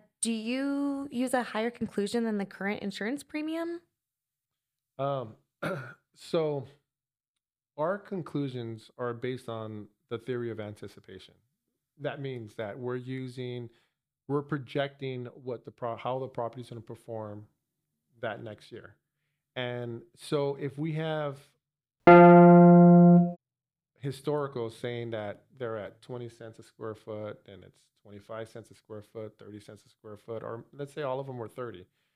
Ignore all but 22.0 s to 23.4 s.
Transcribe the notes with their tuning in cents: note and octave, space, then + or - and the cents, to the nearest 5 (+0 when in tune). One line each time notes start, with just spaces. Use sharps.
F3 +0 F5 -20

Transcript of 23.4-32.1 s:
historical saying that they're at 20 cents a square foot and it's 25 cents a square foot, 30 cents a square foot, or let's say all of them were 30.